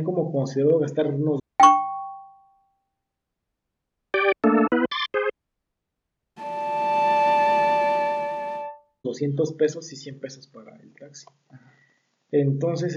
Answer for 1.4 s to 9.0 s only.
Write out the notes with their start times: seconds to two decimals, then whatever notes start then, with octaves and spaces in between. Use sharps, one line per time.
1.60 G5 C#6
4.14 G4 D5 G5
4.44 A3 A#3 D4 A4
4.72 B3 E4 B4
4.91 C6 D6 A6
5.14 G#4 C5
6.42 D5 A5